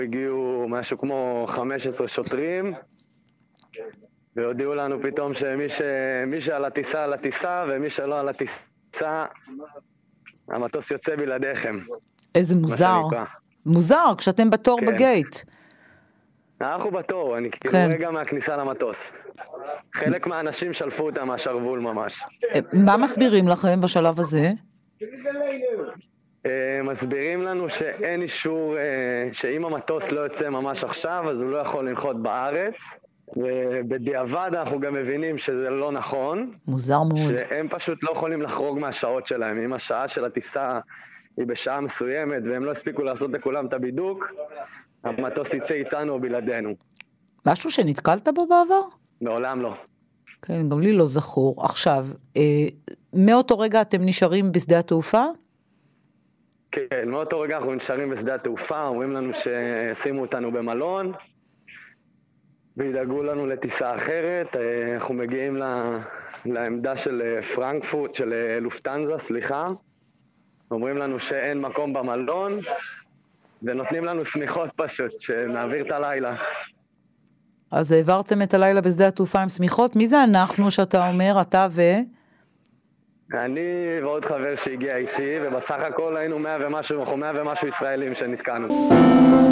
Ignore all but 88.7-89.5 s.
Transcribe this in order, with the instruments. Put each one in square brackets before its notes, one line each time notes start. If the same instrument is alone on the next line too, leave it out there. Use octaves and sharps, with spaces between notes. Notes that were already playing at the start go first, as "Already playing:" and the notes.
Already playing: [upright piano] C4 D4
[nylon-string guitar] E3 B3 F4 [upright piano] C4
[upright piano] C4